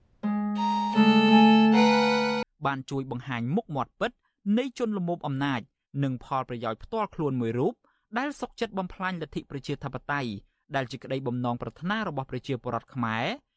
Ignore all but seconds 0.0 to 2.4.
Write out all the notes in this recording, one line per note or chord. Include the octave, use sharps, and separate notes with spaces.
G#3
A#5
D3 G#3 A3 A4
A3 G#5
B4 F5 F#5 A5 A#5